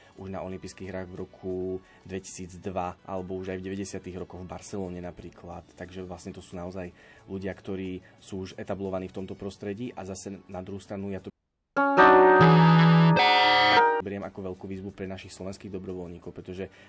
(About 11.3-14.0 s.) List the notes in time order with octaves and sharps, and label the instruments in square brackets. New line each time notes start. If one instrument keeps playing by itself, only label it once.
[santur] C#4
F#3 D4 D#4
[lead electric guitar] E3 E4 [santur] G#4
[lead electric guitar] C5 F#5
[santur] A#4 G5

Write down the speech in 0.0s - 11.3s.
už na olympijských hrách v roku 2002 alebo už aj v 90. rokoch v Barcelone napríklad. Takže vlastne to sú naozaj ľudia, ktorí sú už etablovaní v tomto prostredí a zase na druhú stranu ja to